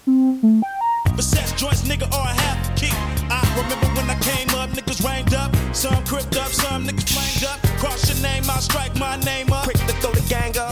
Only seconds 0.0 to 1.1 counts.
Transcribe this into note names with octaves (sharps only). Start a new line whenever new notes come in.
C4
A3
G5
A#5